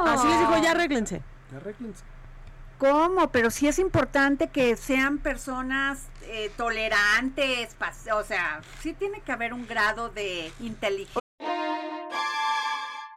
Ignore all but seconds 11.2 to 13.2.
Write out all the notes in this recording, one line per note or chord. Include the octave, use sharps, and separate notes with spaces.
D#4 F4
A5 C6 D6 G#6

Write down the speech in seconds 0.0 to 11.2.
Así les dijo, ya arréglense. Arréglense. ¿Cómo? Pero sí es importante que sean personas eh, tolerante, espa- o sea, sí tiene que haber un grado de inteligencia.